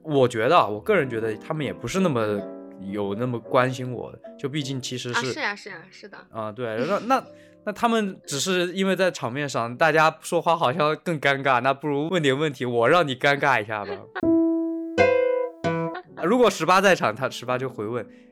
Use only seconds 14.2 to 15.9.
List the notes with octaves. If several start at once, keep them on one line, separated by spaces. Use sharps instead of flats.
E4
B4 C5 F5
E3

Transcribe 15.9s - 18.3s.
如果十八在场，他十八就回问